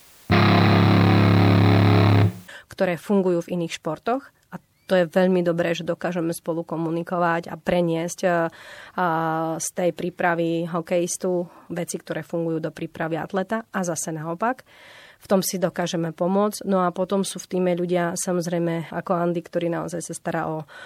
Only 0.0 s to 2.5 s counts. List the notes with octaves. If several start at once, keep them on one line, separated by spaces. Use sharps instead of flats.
G#2 F3